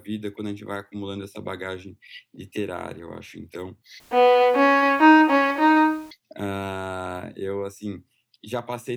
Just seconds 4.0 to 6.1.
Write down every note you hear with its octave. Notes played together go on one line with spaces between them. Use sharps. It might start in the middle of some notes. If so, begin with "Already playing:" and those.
B3
C#4
D#4
C#4
D#4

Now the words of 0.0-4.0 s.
vida quando a gente vai acumulando essa bagagem literária, eu acho. Então,